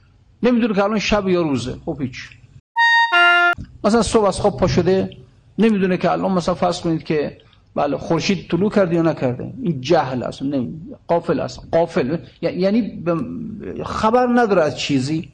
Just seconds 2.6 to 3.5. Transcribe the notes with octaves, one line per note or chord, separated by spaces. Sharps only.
A#5
F4 F7